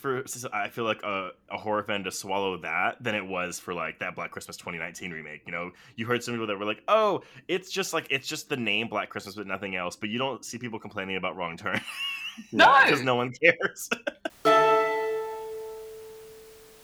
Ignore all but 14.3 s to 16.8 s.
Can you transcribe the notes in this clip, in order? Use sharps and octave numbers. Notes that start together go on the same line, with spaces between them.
A4 E5 A5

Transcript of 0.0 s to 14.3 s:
for I feel like a, a horror fan to swallow that than it was for like that Black Christmas 2019 remake. You know, you heard some people that were like, "Oh, it's just like it's just the name Black Christmas, but nothing else." But you don't see people complaining about Wrong Turn No. because no one cares.